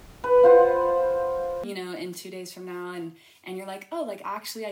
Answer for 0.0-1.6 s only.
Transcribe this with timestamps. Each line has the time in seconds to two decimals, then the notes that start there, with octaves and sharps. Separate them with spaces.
0.24 B4
0.43 F4 C5 F#5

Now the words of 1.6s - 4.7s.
you know, in two days from now and and you're like, oh, like actually I